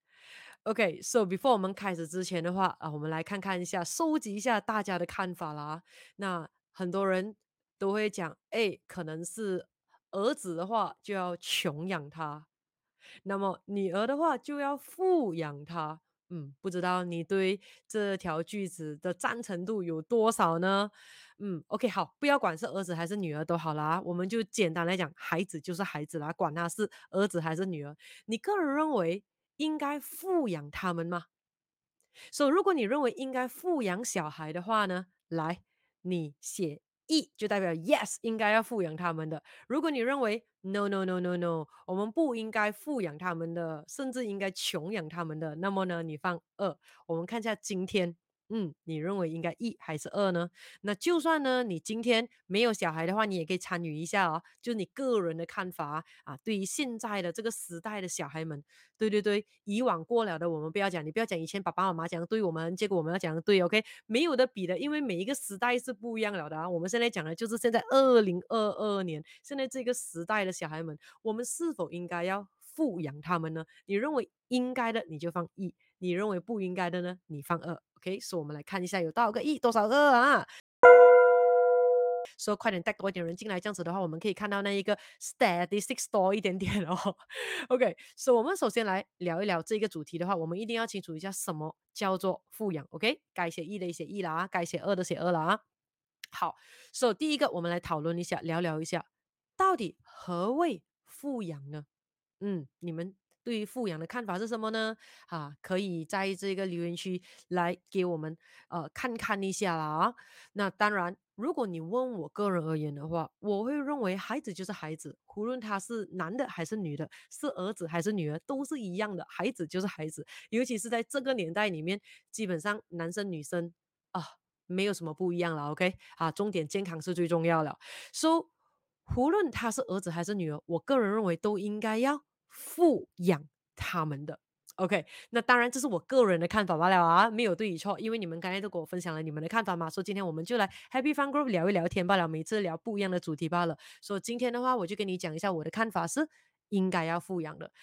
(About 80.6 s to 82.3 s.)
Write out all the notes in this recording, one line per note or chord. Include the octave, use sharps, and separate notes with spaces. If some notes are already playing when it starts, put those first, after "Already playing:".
B4 F5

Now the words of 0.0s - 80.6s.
？OK，so before 我们开始之前的话啊，我们来看看一下，收集一下大家的看法啦。那很多人都会讲，哎，可能是儿子的话就要穷养他，那么女儿的话就要富养他。嗯，不知道你对这条句子的赞成度有多少呢？嗯，OK，好，不要管是儿子还是女儿都好啦，我们就简单来讲，孩子就是孩子啦，管他是儿子还是女儿，你个人认为 应该富养他们吗？所以，如果你认为应该富养小孩的话呢，来，你写。一就代表 yes，应该要富养他们的。如果你认为 no no no no no，我们不应该富养他们的，甚至应该穷养他们的，那么呢，你放二。我们看一下今天。嗯，你认为应该一还是二呢？那就算呢，你今天没有小孩的话，你也可以参与一下哦，就是你个人的看法啊。对于现在的这个时代的小孩们，对对对，以往过了的我们不要讲，你不要讲以前爸爸妈妈讲的对我们，结果我们要讲的对，OK，没有的比的，因为每一个时代是不一样了的啊。我们现在讲的就是现在二零二二年，现在这个时代的小孩们，我们是否应该要富养他们呢？你认为应该的，你就放一；你认为不应该的呢，你放二。OK，所以我们来看一下有多少个一，多少个啊？